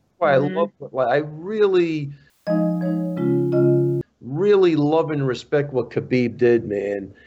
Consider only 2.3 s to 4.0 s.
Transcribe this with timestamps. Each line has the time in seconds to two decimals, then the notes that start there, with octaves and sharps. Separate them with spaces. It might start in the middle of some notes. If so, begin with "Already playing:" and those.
2.47 F3 G#3 D#4 D#5
2.81 F3 G#3 D#4 C#5
3.17 C#3 G#3 C#4 F4
3.52 C#3 G#3 C#4 F4 D#5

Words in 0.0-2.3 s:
why Mhm. I love. what- I really,